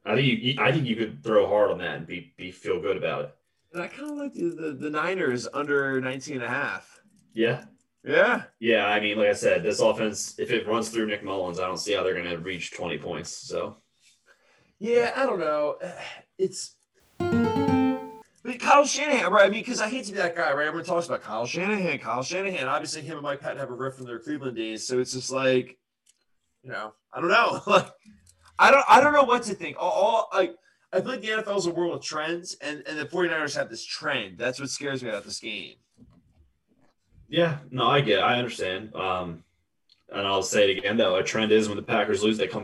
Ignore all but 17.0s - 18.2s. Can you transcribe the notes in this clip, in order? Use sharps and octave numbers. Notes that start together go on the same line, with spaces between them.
F4
A#3
A4
C#4
C4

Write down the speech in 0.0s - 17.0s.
I think you, I think you could throw hard on that and be be feel good about it. And I kind of like the, the the Niners under 19 and a half. Yeah, Yeah. yeah. I mean, like I said, this offense if it runs through Nick Mullens, I don't see how they're going to reach twenty points. So Yeah, I don't know. It's